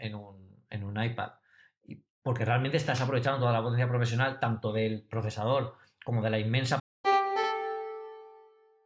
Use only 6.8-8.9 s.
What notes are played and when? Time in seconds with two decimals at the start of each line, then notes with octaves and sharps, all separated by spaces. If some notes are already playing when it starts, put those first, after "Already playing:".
7.05 G4
7.36 A4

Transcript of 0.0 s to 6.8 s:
en un, en un iPad porque realmente estás aprovechando toda la potencia profesional, tanto del procesador como de la inmensa